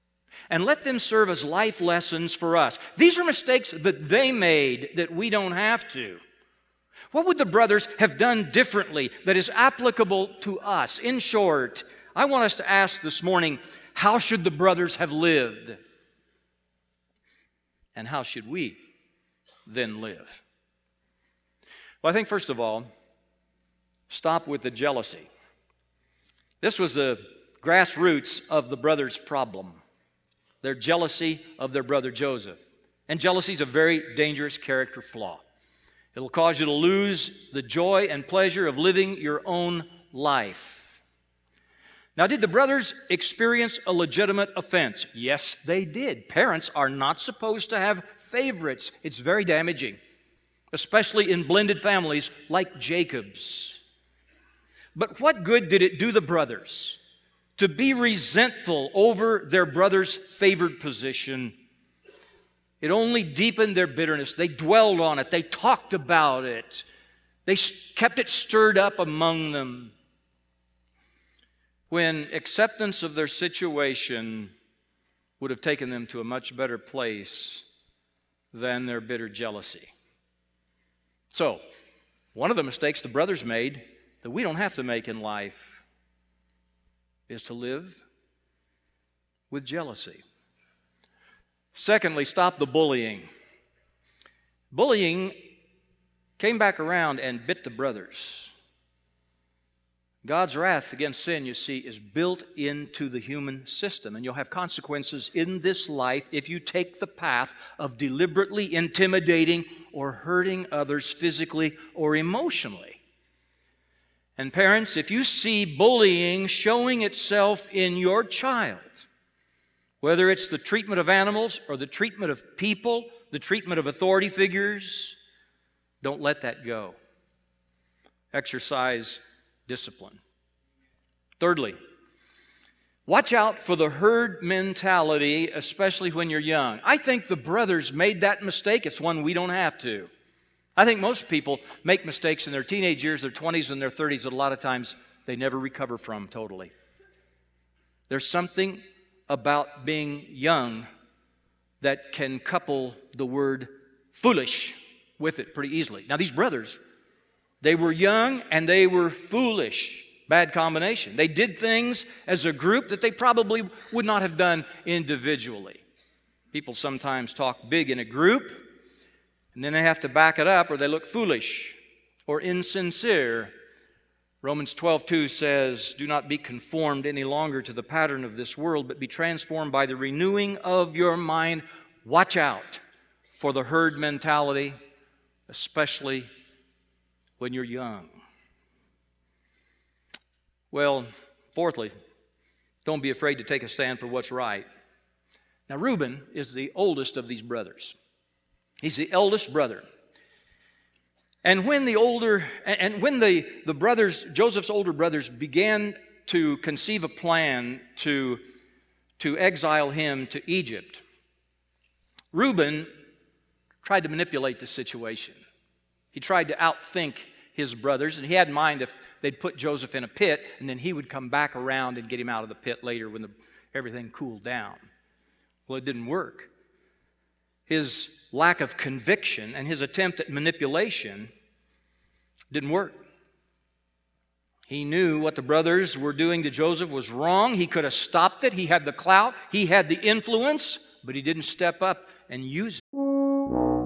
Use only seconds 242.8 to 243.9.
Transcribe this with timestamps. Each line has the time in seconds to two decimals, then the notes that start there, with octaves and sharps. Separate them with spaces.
242.94 C#4
243.46 B1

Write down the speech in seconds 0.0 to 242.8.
and let them serve as life lessons for us. These are mistakes that they made that we don't have to. What would the brothers have done differently that is applicable to us? In short, I want us to ask this morning how should the brothers have lived? And how should we then live? Well, I think, first of all, stop with the jealousy. This was the grassroots of the brothers' problem their jealousy of their brother Joseph. And jealousy is a very dangerous character flaw. It'll cause you to lose the joy and pleasure of living your own life. Now, did the brothers experience a legitimate offense? Yes, they did. Parents are not supposed to have favorites, it's very damaging, especially in blended families like Jacob's. But what good did it do the brothers to be resentful over their brother's favored position? It only deepened their bitterness. They dwelled on it, they talked about it, they kept it stirred up among them. When acceptance of their situation would have taken them to a much better place than their bitter jealousy. So, one of the mistakes the brothers made that we don't have to make in life is to live with jealousy. Secondly, stop the bullying. Bullying came back around and bit the brothers. God's wrath against sin, you see, is built into the human system, and you'll have consequences in this life if you take the path of deliberately intimidating or hurting others physically or emotionally. And parents, if you see bullying showing itself in your child, whether it's the treatment of animals or the treatment of people, the treatment of authority figures, don't let that go. Exercise discipline. Thirdly, watch out for the herd mentality, especially when you're young. I think the brothers made that mistake. It's one we don't have to. I think most people make mistakes in their teenage years, their 20s, and their 30s that a lot of times they never recover from totally. There's something about being young that can couple the word foolish with it pretty easily. Now, these brothers, they were young and they were foolish. Bad combination. They did things as a group that they probably would not have done individually. People sometimes talk big in a group, and then they have to back it up, or they look foolish or insincere Romans 12:2 says, "Do not be conformed any longer to the pattern of this world, but be transformed by the renewing of your mind. Watch out for the herd mentality, especially when you're young." Well, fourthly, don't be afraid to take a stand for what's right. Now, Reuben is the oldest of these brothers. He's the eldest brother. And when the older, and when the, the brothers, Joseph's older brothers, began to conceive a plan to, to exile him to Egypt, Reuben tried to manipulate the situation. He tried to outthink his brothers, and he had in mind if they'd put Joseph in a pit, and then he would come back around and get him out of the pit later when the, everything cooled down. Well, it didn't work his lack of conviction and his attempt at manipulation didn't work. He knew what the brothers were doing to Joseph was wrong. He could have stopped it. He had the clout, he had the influence, but he didn't step up and use